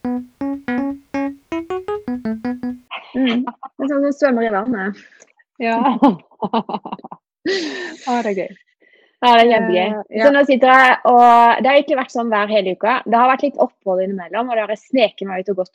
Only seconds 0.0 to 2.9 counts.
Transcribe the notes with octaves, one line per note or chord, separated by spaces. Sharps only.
B3
C#4
B3
C#4
C#4
E4
F#4
G#4
B3
A3
B3
B3